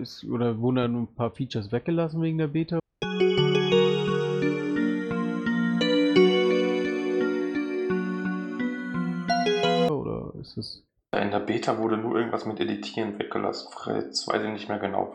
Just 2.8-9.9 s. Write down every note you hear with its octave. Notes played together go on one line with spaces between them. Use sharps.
F#3 G#4
F#4
D3 F#4
G#4
F#3 A#4
F#3
D4
A#3
F3
A#3
D4 B4
F#3 F#4
D4
D4
A#3
D4
F#3
F#3
B3
F3
B3 F5
G#4
F3 B4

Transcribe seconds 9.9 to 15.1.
Oder ist es. In der Beta wurde nur irgendwas mit Editieren weggelassen. Jetzt weiß ich nicht mehr genau